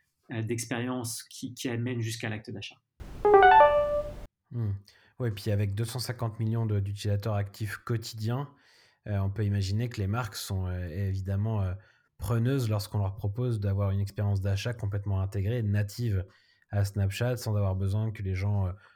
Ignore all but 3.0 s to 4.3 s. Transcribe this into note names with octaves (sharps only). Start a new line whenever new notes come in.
G#4
G4
F#5
A5
D5